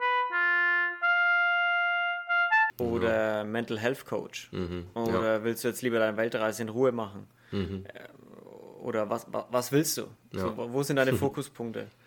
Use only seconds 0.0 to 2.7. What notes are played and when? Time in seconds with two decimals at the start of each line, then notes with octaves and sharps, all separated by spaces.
0.01 B4
0.33 F4
1.03 F5
2.29 F5
2.51 A5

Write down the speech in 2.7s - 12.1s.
Oder ja. Mental Health Coach? Mhm. Oder ja. willst du jetzt lieber deine Weltreise in Ruhe machen? Mhm. Äh, oder was, was willst du? Ja. So, wo sind deine Fokuspunkte?